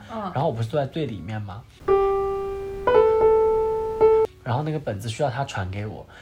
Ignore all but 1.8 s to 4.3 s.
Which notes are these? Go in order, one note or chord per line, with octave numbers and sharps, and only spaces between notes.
G4
B4
A4
A4
A4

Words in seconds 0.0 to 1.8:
嗯，然后我不是坐在最里面嘛，